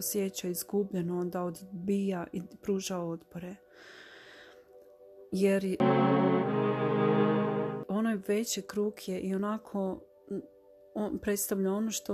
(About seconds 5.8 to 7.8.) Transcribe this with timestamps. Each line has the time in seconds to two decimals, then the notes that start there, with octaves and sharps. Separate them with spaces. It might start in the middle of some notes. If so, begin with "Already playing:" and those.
Already playing: C#3 F#3 A3 C4
6.47 C3 D#3 G#3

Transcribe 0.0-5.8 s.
osjeća izgubljeno, da odbija i pruža otpore. Jer